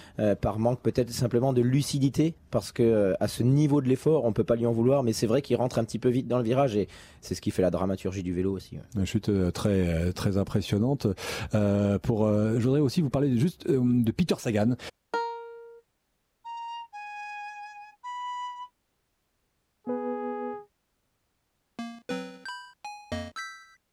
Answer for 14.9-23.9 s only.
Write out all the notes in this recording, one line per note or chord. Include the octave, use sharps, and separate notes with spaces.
A#4
A#5
G#5
B5
B3 G#4 B4
A#3
F#3 C4 B4
B5 G6
G#5
F2 A#3 D#5
E6 G6 B6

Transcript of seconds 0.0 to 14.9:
euh, par manque peut-être simplement de lucidité parce que euh, à ce niveau de l'effort, on peut pas lui en vouloir. Mais c'est vrai qu'il rentre un petit peu vite dans le virage et c'est ce qui fait la dramaturgie du vélo aussi. Une chute euh, très euh, très impressionnante. Euh, pour, euh, je voudrais aussi vous parler juste de Peter Sagan